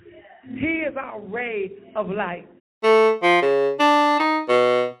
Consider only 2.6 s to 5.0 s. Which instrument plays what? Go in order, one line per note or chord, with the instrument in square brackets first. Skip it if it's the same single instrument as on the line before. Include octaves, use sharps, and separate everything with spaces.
[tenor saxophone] A3
F3
C#3
D4
D#4
B2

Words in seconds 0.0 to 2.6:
He is our ray of light.